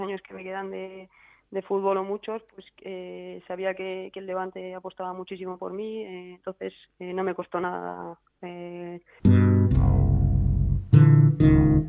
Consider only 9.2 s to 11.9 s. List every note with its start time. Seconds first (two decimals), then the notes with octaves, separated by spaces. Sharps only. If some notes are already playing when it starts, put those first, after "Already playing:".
9.25 G2 B2
9.71 F#1 C2
10.93 A#2 D3 E3
11.40 D1 C#2 D#3